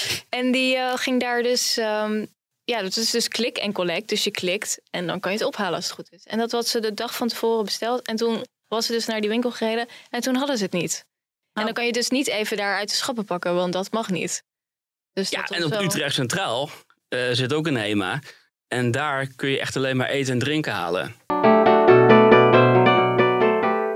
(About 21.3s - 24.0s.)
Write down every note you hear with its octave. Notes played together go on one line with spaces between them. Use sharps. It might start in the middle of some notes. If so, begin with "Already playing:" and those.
Already playing: F#3 D4
A3 E4 G4
A3 D4 F#4
B2 F#4 A4
A3 B4 D5
B2 B4 D5
B2 C5 E5
F#3
D5 F#5
B2
F#3 B4 D5
A3 A4 C5
A3 G4 B4